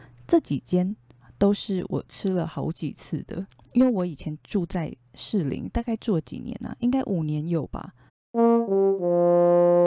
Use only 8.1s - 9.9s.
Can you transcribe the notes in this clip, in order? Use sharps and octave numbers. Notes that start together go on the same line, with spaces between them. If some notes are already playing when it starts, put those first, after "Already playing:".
A#3
G3
F3